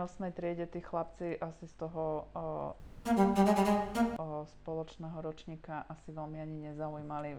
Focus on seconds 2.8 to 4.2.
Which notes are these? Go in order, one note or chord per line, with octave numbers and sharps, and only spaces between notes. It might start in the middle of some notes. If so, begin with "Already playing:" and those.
A#3
G3
G3
G#3
G3
G#3
A#3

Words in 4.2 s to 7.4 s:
spoločného ročníka asi veľmi ani nezaujímali.